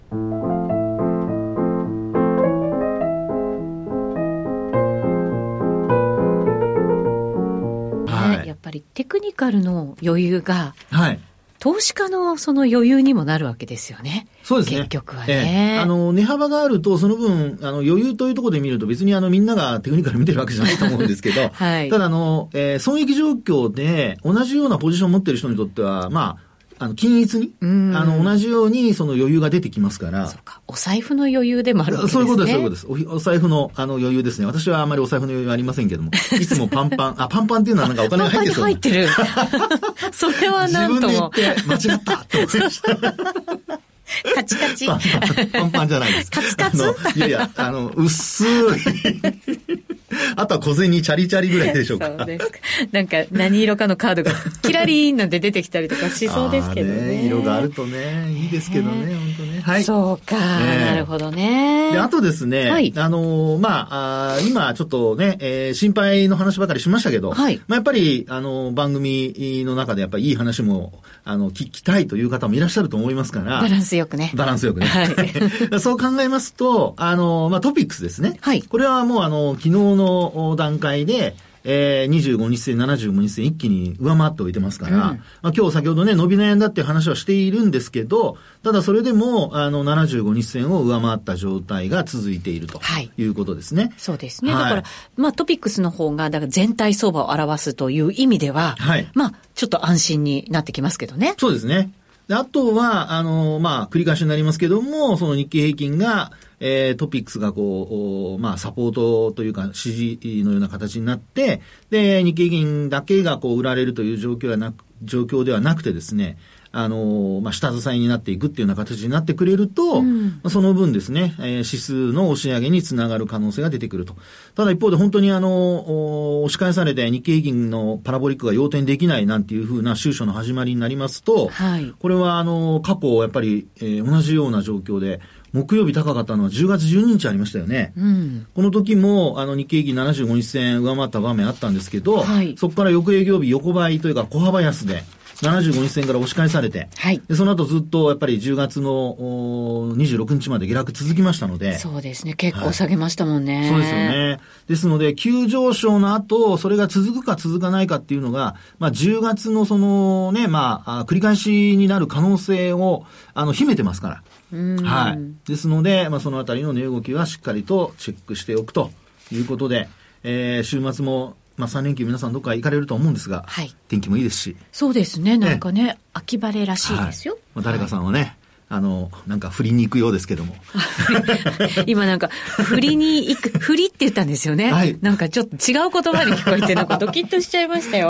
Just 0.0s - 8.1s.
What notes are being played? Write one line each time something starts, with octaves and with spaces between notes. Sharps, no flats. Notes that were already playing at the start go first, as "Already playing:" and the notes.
A2
E5
F3 A3 C4
F5
A2 E5
F3 A3 C4
A2 D#5
F3 A3 C4
A2
F3 A3 C4
C5
E3 C#5
D5
G#3 C4
D#5
E3 E5
G#3 C4
E3
G#3 C4
E3 D#5
G#3 C4
A#2 C5
F3 G#3 C4
A#2
F3 G#3 C4
A#2 B4
F3 G#3 C4
A#2 A4
A#4
F3 G#3 C4 A4
A#4
A#2 A#4
F#3 A3 C#4
A#2
A3 C#4